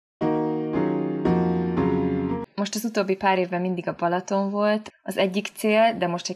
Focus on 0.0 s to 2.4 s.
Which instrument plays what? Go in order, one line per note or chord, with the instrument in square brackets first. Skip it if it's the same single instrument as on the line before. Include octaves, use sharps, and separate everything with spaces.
[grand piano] D#3 A#3 D#4 F#4
D#3 F#3 C#4 F4 G#4
F2 F3 A#3 D#4 F#4
F2 C#3 F#3 C#4 F4
A#3